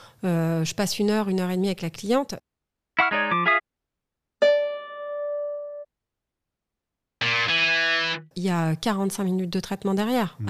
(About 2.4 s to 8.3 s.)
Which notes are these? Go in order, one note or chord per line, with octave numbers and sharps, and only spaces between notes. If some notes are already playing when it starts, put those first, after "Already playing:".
E4 F#5 C#6 F6
G#3 D#4 C#5 D5
F3 D6
F4 G#4 E5 F5 D#6
D5
A#2
E3